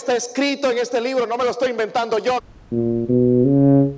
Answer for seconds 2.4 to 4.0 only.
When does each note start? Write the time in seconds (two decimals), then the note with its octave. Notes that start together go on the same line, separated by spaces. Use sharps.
2.72 A#2
3.09 B2
3.45 C#3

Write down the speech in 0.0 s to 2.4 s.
está escrito en este libro, no me lo estoy inventando yo,